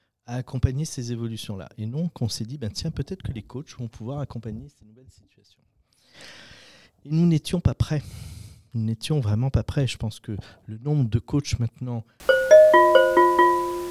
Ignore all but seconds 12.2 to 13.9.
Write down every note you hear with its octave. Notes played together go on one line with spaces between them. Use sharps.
C5
D#5
F4
C5
F4
F4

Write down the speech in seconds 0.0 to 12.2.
à accompagner ces évolutions là et donc on s'est dit ben tiens peut-être que les coachs vont pouvoir accompagner ces nouvelles situations. Et nous n'étions pas prêts. Nous n'étions vraiment pas prêts. Je pense que le nombre de coachs maintenant